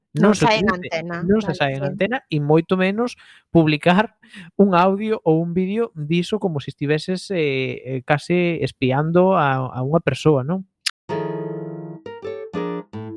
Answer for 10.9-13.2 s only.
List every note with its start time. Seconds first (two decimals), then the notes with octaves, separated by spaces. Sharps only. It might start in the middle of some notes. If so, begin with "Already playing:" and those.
11.09 D#3 F3 E4 G#4 A4 C#5
12.06 A#4
12.22 G4 A4 C#5
12.53 F3 D4 G#4 A#4
12.93 A2